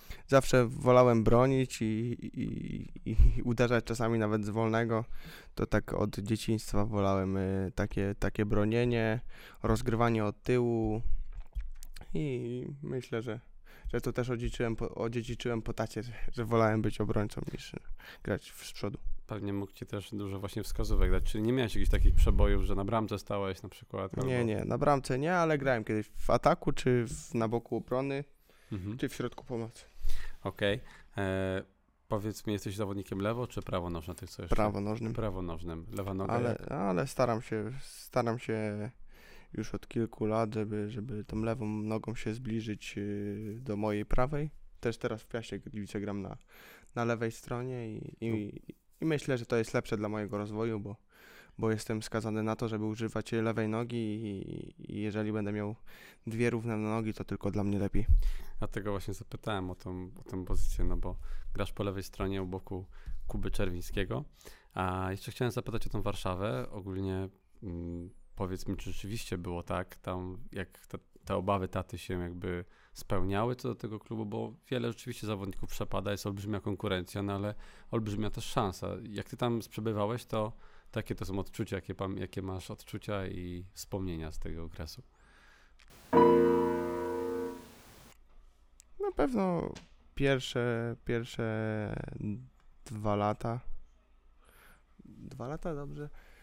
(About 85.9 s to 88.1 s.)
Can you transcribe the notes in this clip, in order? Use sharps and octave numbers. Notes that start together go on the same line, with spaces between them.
F2 A#3 F4 B5